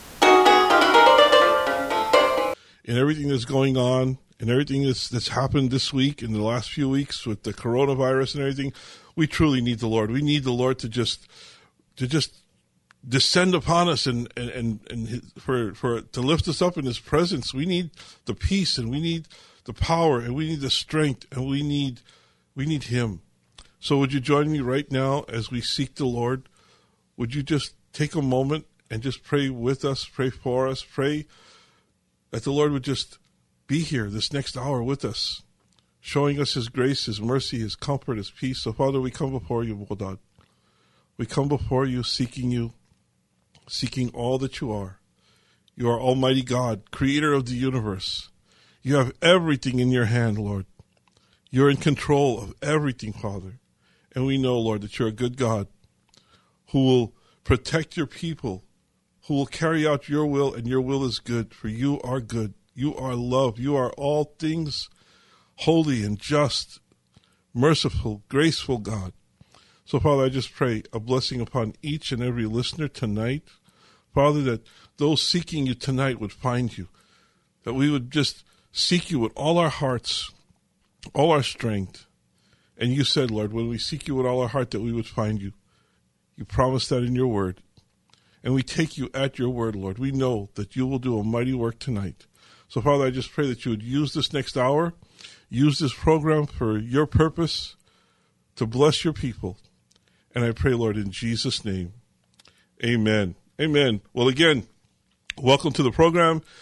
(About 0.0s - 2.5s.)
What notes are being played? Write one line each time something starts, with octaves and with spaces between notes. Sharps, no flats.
D#3 F#4 G#4
G#3 B3 F#4 G#4
D#3 F4 G4
E4 F#4
G#3 B3 G#4 A#4
C5 D5
C#3 D5
C5 D5
F3 A3
C#3
F3 A3
C3 C5 D5
E3